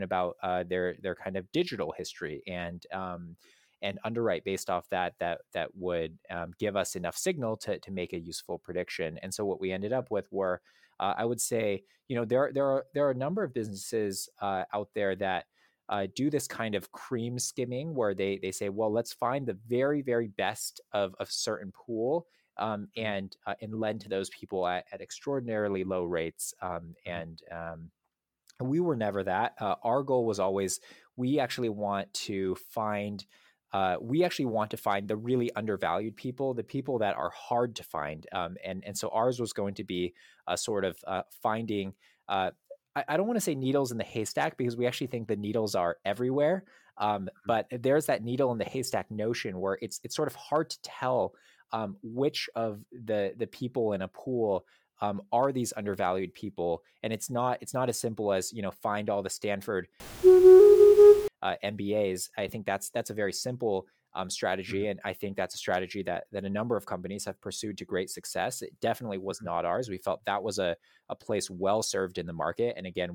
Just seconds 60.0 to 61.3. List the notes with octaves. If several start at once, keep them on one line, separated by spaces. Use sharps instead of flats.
F#4
F#4
G#4
G#4
G#4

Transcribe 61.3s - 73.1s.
uh, mbas i think that's that's a very simple um, strategy. Mm-hmm. And I think that's a strategy that that a number of companies have pursued to great success. It definitely was mm-hmm. not ours. We felt that was a, a place well served in the market. And again,